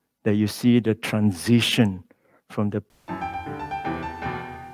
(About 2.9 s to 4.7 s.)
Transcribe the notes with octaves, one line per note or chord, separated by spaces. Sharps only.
F#2 E3 A5
G5
G5
G2 D3
A5
G5
E2 C3 E3 G5
A5
E2 B2 G5